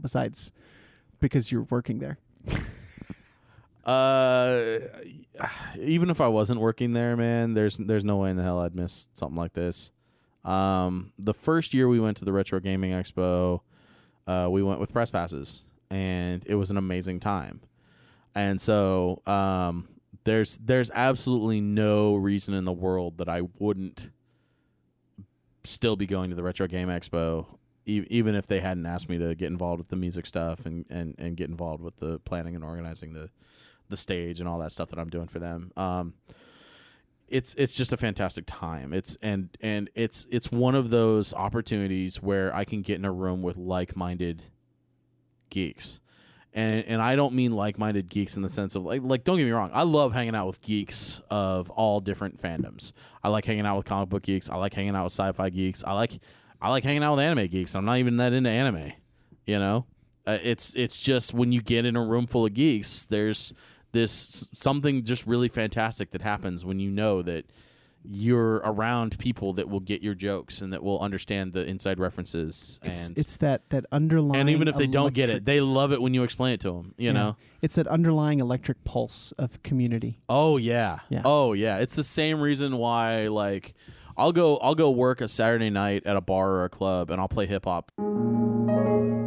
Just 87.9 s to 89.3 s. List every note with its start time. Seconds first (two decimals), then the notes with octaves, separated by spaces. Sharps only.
87.98 G#3
88.16 A#2
88.33 G#3
88.50 A#2
88.68 G#3 D#5
88.76 C#5
88.86 A#2 G#4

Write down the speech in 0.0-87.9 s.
besides because you're working there? Uh, even if I wasn't working there, man, there's there's no way in the hell I'd miss something like this. Um, the first year we went to the Retro Gaming Expo, uh, we went with press passes, and it was an amazing time. And so, um, there's there's absolutely no reason in the world that I wouldn't still be going to the Retro Game Expo, even if they hadn't asked me to get involved with the music stuff and, and, and get involved with the planning and organizing the the stage and all that stuff that I'm doing for them. Um, it's it's just a fantastic time. It's and and it's it's one of those opportunities where I can get in a room with like minded geeks. And and I don't mean like minded geeks in the sense of like like don't get me wrong, I love hanging out with geeks of all different fandoms. I like hanging out with comic book geeks, I like hanging out with sci fi geeks, I like I like hanging out with anime geeks. I'm not even that into anime. You know? Uh, it's it's just when you get in a room full of geeks, there's this something just really fantastic that happens when you know that you're around people that will get your jokes and that will understand the inside references It's, and it's that that underlying and even if they don't get it, they love it when you explain it to them. You yeah. know? it's that underlying electric pulse of community. Oh yeah. Yeah. Oh yeah. It's the same reason why like I'll go I'll go work a Saturday night at a bar or a club and I'll play hip hop